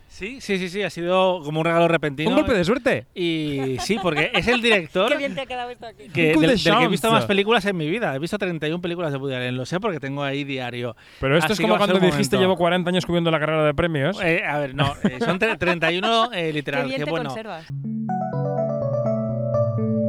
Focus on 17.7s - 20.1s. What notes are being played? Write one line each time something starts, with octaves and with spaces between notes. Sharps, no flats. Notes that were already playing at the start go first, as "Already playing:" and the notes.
Already playing: C#3
A3
F#3 F#5
E5
C#3 B4
D5
A3 E5
D5
B2 C#5
D5
A3 E5
B2
A2 D5
A3